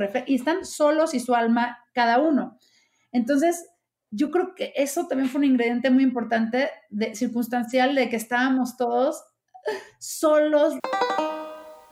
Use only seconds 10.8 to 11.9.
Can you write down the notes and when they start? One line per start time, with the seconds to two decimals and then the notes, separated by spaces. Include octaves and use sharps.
10.84 C5
10.93 G4
11.01 B4
11.10 G4
11.18 D#4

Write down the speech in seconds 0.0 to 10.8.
refiere. Y están solos y su alma cada uno. Entonces, yo creo que eso también fue un ingrediente muy importante, de, circunstancial, de que estábamos todos solos,